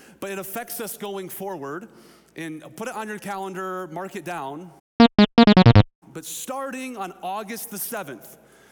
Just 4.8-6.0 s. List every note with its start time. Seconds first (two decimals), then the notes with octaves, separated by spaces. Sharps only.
5.00 A#3
5.19 G#3
5.38 A#3
5.47 G#3
5.57 F#3
5.66 A#2
5.75 G#2